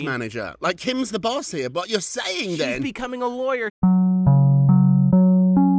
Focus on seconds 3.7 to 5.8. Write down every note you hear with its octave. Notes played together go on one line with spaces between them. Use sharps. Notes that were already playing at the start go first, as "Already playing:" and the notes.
F#3
C#3
F#3
F#3
C#4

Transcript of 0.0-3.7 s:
manager. Like Kim's the boss here. What you're saying She's then? She's becoming a lawyer.